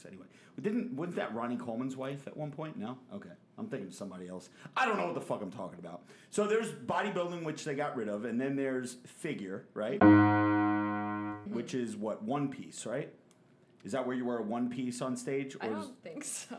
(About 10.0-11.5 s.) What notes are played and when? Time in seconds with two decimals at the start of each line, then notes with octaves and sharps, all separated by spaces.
10.01 G#2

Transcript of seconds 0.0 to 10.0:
Anyway, didn't wasn't that Ronnie Coleman's wife at one point? No, okay, I'm thinking of somebody else. I don't know what the fuck I'm talking about. So there's bodybuilding, which they got rid of, and then there's figure, right?